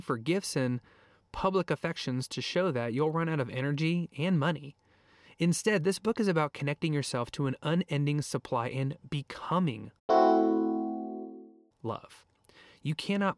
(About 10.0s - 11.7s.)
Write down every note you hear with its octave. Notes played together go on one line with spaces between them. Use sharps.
A3 C4 E4 F#4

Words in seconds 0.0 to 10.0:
for gifts and public affections to show that, you'll run out of energy and money. Instead, this book is about connecting yourself to an unending supply and becoming